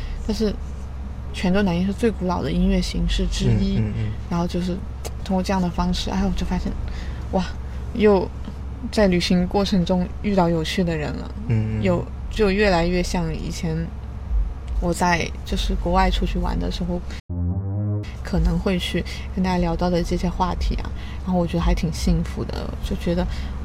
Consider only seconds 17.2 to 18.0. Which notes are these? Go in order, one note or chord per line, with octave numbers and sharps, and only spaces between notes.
F2
G2
G#2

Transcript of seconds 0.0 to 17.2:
但是泉州南音是最古老的音乐形式之一，嗯嗯然后就是通过这样的方式，哎，我就发现，哇，又在旅行过程中遇到有趣的人了，嗯嗯。有就越来越像以前我在就是国外出去玩的时候